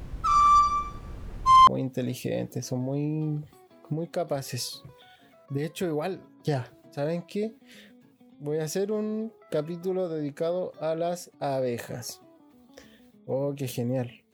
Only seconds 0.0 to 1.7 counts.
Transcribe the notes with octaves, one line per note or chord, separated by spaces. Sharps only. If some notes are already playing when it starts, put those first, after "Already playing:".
E6
D6
C6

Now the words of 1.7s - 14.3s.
muy inteligentes, son muy, muy capaces. De hecho, igual, ya, ¿saben qué? voy a hacer un capítulo dedicado a las abejas. Oh, qué genial.